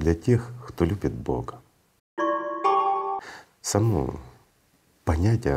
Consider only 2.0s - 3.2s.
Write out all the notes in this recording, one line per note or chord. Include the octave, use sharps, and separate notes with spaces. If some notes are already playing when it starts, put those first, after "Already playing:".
E4 F4 D5 C6 C#6
G4 G5 A5 B5 C#6 D6